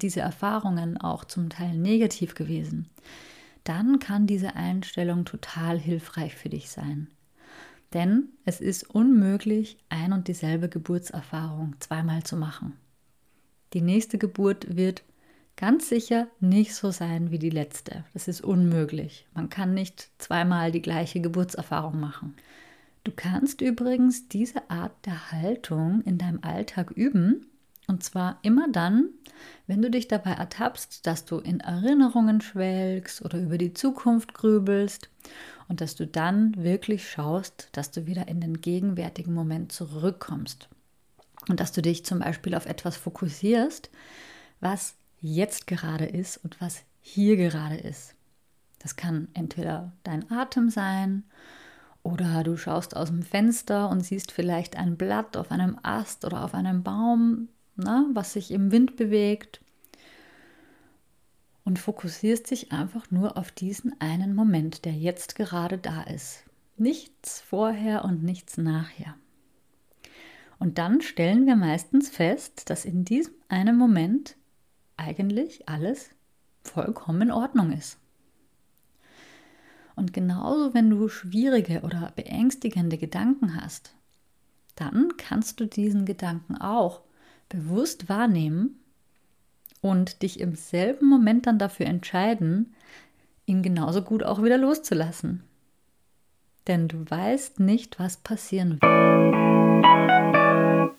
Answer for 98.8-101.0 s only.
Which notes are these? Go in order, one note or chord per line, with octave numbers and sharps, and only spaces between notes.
E3 A3 C#4 D5
E3 A3 C#4
E3 G#3 C#4 B5
F#5
E3 G#3 C#4 D5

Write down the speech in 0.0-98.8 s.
diese Erfahrungen auch zum Teil negativ gewesen, dann kann diese Einstellung total hilfreich für dich sein. Denn es ist unmöglich, ein und dieselbe Geburtserfahrung zweimal zu machen. Die nächste Geburt wird ganz sicher nicht so sein wie die letzte. Das ist unmöglich. Man kann nicht zweimal die gleiche Geburtserfahrung machen. Du kannst übrigens diese Art der Haltung in deinem Alltag üben. Und zwar immer dann, wenn du dich dabei ertappst, dass du in Erinnerungen schwelgst oder über die Zukunft grübelst und dass du dann wirklich schaust, dass du wieder in den gegenwärtigen Moment zurückkommst. Und dass du dich zum Beispiel auf etwas fokussierst, was jetzt gerade ist und was hier gerade ist. Das kann entweder dein Atem sein oder du schaust aus dem Fenster und siehst vielleicht ein Blatt auf einem Ast oder auf einem Baum, na, ne, was sich im Wind bewegt. Und fokussierst dich einfach nur auf diesen einen Moment, der jetzt gerade da ist. Nichts vorher und nichts nachher. Und dann stellen wir meistens fest, dass in diesem einen Moment eigentlich alles vollkommen in Ordnung ist. Und genauso, wenn du schwierige oder beängstigende Gedanken hast, dann kannst du diesen Gedanken auch bewusst wahrnehmen und dich im selben Moment dann dafür entscheiden, ihn genauso gut auch wieder loszulassen. Denn du weißt nicht, was passieren